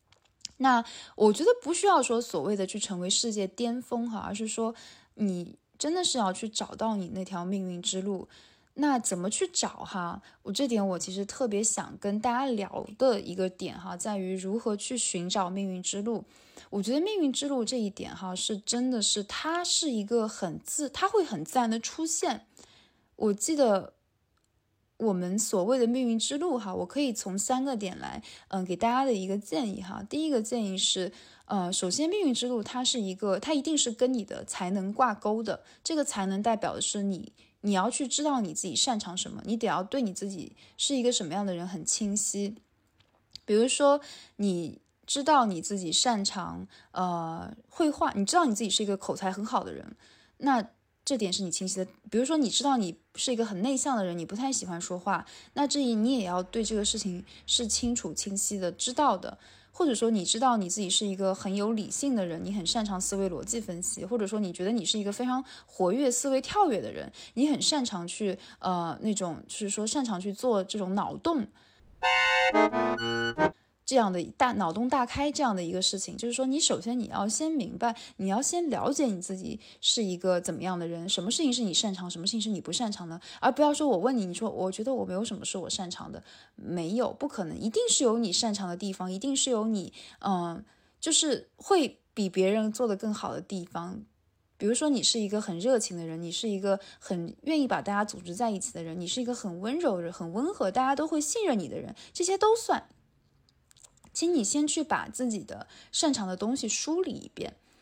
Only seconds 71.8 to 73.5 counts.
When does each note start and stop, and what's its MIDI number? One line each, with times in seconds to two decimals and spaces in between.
72.03 72.49 72
72.03 72.49 78
72.03 72.49 81
72.03 72.49 82
72.54 72.66 57
72.54 72.66 63
72.54 72.66 68
72.72 72.94 46
72.72 72.94 57
72.72 72.94 59
72.98 73.30 46
72.98 73.30 90
73.38 73.46 40
73.38 73.46 43
73.38 73.46 51
73.38 73.46 53
73.38 73.46 63